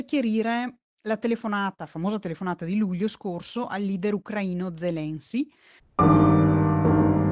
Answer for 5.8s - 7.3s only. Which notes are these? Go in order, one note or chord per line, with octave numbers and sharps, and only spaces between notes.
G#1 G2 D#3 A#3 D6
G#1 G2 D#3 A#3